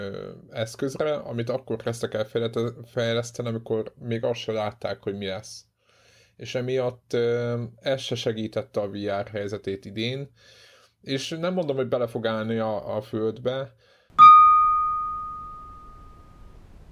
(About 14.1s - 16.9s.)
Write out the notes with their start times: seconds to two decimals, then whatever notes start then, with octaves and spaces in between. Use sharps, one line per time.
14.19 D#6 D7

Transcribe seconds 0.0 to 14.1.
eszközre, amit akkor kezdtek el fejleszteni, amikor még azt se látták, hogy mi lesz és emiatt ez se segítette a VR helyzetét idén, és nem mondom, hogy bele fog állni a, a földbe,